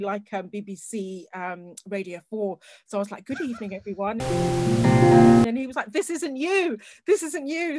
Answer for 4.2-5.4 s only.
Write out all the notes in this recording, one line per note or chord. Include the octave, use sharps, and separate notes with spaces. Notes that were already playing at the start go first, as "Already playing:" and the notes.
Already playing: C3
F3
F3
A#2
C3 D#3
F4
A#2
F4